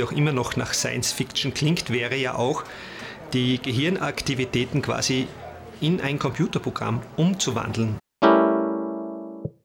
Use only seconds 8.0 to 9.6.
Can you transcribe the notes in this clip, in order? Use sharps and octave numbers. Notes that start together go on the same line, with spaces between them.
G3 A3 C#4 E4 G4 A#4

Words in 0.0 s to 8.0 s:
auch immer noch nach Science-Fiction klingt, wäre ja auch, die Gehirnaktivitäten quasi in ein Computerprogramm umzuwandeln.